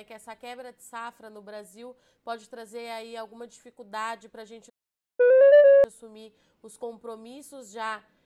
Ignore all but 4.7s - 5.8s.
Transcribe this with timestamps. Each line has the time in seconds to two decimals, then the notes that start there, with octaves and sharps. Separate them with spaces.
5.19 B4
5.30 C5
5.41 C#5
5.52 D5
5.64 C#5